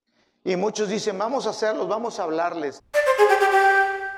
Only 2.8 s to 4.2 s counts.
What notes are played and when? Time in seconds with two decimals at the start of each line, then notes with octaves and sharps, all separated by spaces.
2.94 D5
3.06 C5
3.18 G#4
3.29 G4
3.40 G4
3.52 G4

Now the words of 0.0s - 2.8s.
Y muchos dicen, vamos a hacerlos, vamos a hablarles.